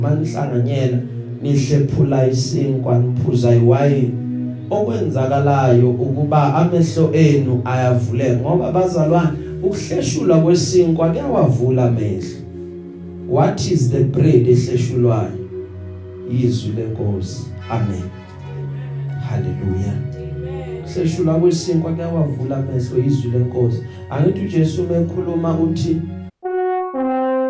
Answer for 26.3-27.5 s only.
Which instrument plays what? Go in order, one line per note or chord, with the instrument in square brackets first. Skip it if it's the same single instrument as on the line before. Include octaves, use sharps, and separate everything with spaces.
[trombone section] F#4
C4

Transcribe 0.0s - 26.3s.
Manihlanganyela nihlephula isinkwa niphuza iwayini. Okwenzakalayo ukuba amehlo enu ayavuleka ngoba bazalwane ukuhleshulwa kwesinkwa kuyawavula amehlo. What is the bread ehleshulwayo? Izwi lenkosi. Amen. Haleluya hleshulwa kwesinkwa kuyawavula amehlo izwi lenkosi. Angithi uJesu umekhuluma uthi